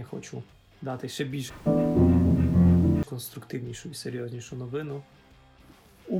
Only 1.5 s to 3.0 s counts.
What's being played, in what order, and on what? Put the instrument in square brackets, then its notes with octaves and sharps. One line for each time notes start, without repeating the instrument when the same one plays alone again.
[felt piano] E3 B3 D4 A4 D5
[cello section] F2 [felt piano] B2 G3 C4 F4
[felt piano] E2 C3 E3
[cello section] F2 [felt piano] C3 F3 B3
[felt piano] D3 A3 E4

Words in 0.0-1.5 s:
хочу дати ще більш